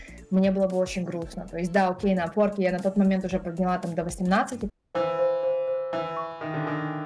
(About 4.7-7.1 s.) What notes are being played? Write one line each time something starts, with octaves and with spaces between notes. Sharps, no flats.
E3 C5
C5
C5
C5
E3 E5
C#6
D#3 E5
D3
D#3 G#5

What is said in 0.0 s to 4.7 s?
мне было бы очень грустно. То есть, да, окей, на Upwork я на тот момент уже подняла там до 18,